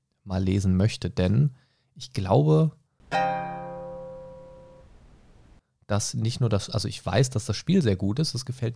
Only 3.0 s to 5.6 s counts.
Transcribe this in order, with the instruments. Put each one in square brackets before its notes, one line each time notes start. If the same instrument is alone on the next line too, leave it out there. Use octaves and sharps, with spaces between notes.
[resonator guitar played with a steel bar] C#3 F3 C5 D#5 G5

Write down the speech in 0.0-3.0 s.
mal lesen möchte. Denn ich glaube,